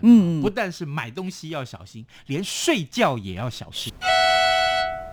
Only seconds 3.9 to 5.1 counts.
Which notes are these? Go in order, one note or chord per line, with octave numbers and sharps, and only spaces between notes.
E5 F#5